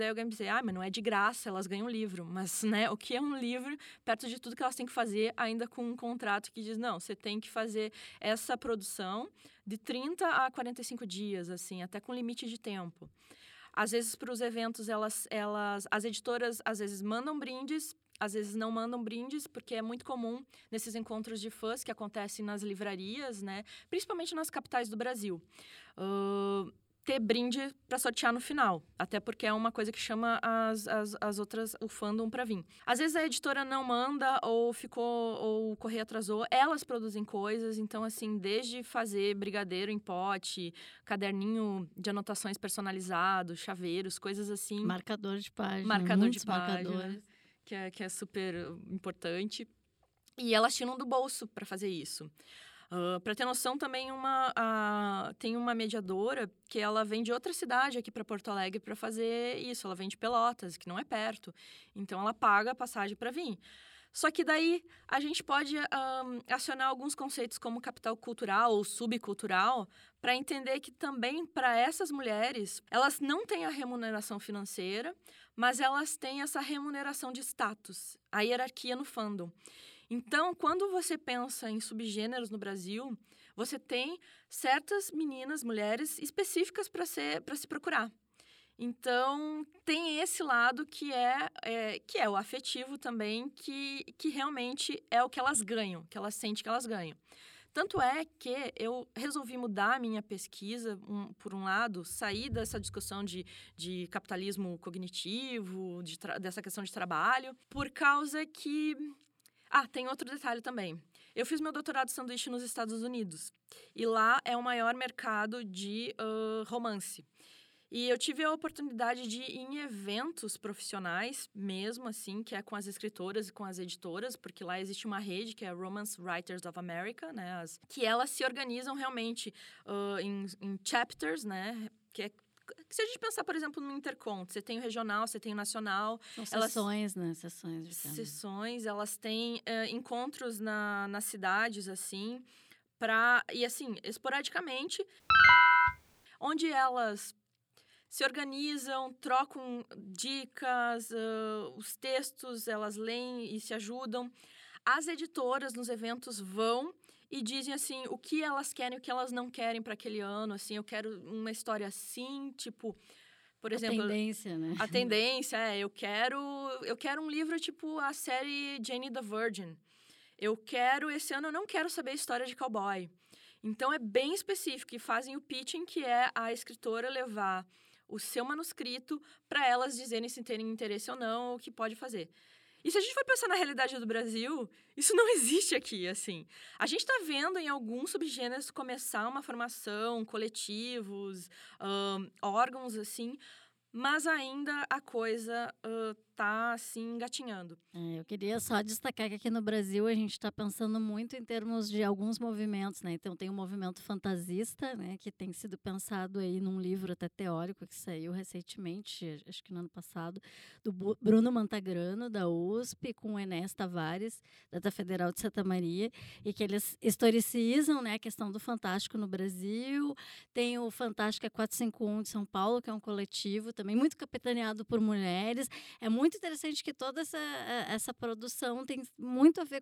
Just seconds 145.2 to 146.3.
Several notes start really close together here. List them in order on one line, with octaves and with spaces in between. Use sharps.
E6 G6 F#6 C7 B5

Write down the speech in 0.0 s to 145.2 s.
daí alguém dizer, ah, mas não é de graça, elas ganham um livro. Mas, né, o que é um livro perto de tudo que elas têm que fazer, ainda com um contrato que diz, não, você tem que fazer essa produção de 30 a 45 dias, assim, até com limite de tempo. Às vezes, para os eventos, elas, elas, as editoras, às vezes, mandam brindes às vezes não mandam brindes, porque é muito comum nesses encontros de fãs que acontecem nas livrarias, né? Principalmente nas capitais do Brasil. Uh, ter brinde para sortear no final. Até porque é uma coisa que chama as, as, as outras, o fandom para vir. Às vezes a editora não manda, ou ficou, ou o correio atrasou. Elas produzem coisas, então, assim, desde fazer brigadeiro em pote, caderninho de anotações personalizado, chaveiros, coisas assim. Marcador de página. Marcador de página. Que é, que é super importante. E elas tiram do bolso para fazer isso. Para ter noção, também uma, uh, tem uma mediadora que ela vem de outra cidade aqui para Porto Alegre para fazer isso. Ela vem de Pelotas, que não é perto. Então, ela paga a passagem para vir. Só que daí a gente pode um, acionar alguns conceitos como capital cultural ou subcultural para entender que também para essas mulheres elas não têm a remuneração financeira, mas elas têm essa remuneração de status, a hierarquia no fandom. Então, quando você pensa em subgêneros no Brasil, você tem certas meninas, mulheres específicas para se procurar. Então, tem esse lado que é, é, que é o afetivo também, que, que realmente é o que elas ganham, que elas sentem que elas ganham. Tanto é que eu resolvi mudar a minha pesquisa, um, por um lado, sair dessa discussão de, de capitalismo cognitivo, de dessa questão de trabalho, por causa que. Ah, tem outro detalhe também. Eu fiz meu doutorado de sanduíche nos Estados Unidos. E lá é o maior mercado de uh, romance. E eu tive a oportunidade de ir em eventos profissionais, mesmo assim, que é com as escritoras e com as editoras, porque lá existe uma rede que é Romance Writers of America, né? As, que elas se organizam realmente uh, em, em chapters, né? Que é se a gente pensar, por exemplo, no Intercont, você tem o regional, você tem o nacional. São elas, sessões, né? Sessões. De sessões, elas têm uh, encontros na, nas cidades, assim, para E, assim, esporadicamente,